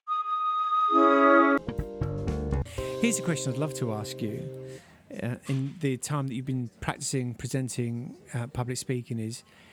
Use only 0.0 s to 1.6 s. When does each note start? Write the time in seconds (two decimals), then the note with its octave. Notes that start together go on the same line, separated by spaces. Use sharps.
0.08 D#6
0.24 D#6
0.88 C#4 E4 G#4
1.35 D6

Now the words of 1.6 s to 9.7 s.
Here's a question I'd love to ask you. Uh, in the time that you've been practicing presenting uh, public speaking, is